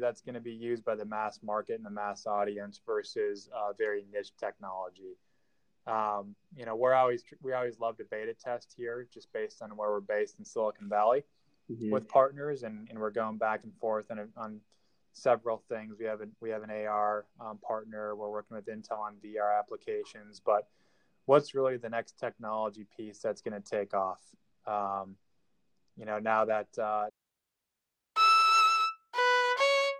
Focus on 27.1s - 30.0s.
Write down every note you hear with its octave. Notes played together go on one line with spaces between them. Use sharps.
E6
B4
C#5